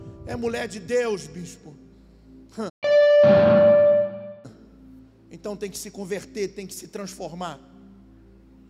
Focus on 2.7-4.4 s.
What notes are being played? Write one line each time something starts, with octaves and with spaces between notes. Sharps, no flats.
D5
A2 E3 G3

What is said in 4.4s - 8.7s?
Então tem que se converter, tem que se transformar.